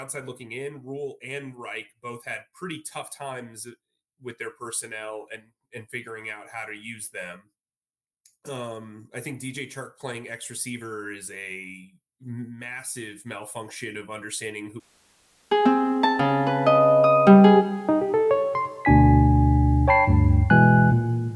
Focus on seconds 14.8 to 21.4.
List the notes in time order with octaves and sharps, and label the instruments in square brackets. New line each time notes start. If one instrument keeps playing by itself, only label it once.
[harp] G#4
C4
A5
C#3
B4
D#5
D#6
G3
G#4
[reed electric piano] D#4
G4
A4
C#5
C6
[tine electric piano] D2 B2 D4 G#5 B6
C#5 G5 A5 B5 C7
D2 G2
B2 E3 G#3 G#5 F#6
A#2